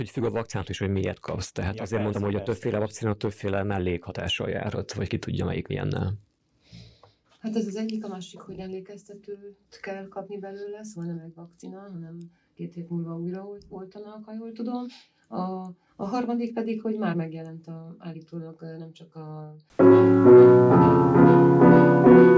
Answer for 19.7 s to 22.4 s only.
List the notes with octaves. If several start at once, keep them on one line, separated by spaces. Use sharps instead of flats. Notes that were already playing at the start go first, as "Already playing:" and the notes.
A2 F#3 C#4
B2 F#3 B3
F2 C#3 F3 A3
C#3 F3 B3 F4
C#3 F3 B3 D4
F3 B3 F#4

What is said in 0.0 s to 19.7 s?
hogy függ a vakcinát is, hogy miért kapsz. Tehát ja, azért persze, mondom, hogy a többféle vakcina többféle mellékhatással járhat, vagy ki tudja, melyik milyennel. Hát ez az egyik, a másik, hogy emlékeztetőt kell kapni belőle, szóval nem egy vakcina, hanem két hét múlva újra oltanak, ha jól tudom. A, a harmadik pedig, hogy már megjelent a, állítólag nem csak a,